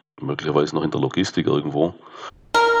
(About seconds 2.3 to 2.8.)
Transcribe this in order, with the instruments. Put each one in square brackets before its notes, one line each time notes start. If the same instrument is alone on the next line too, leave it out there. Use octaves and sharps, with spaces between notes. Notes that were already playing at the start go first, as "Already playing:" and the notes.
[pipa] A#4